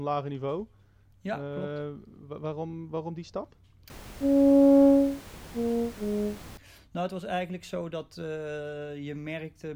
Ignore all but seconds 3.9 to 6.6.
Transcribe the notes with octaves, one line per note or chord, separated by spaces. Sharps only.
C#4
A#3
G#3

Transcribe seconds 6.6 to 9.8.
Nou, het was eigenlijk zo dat je merkte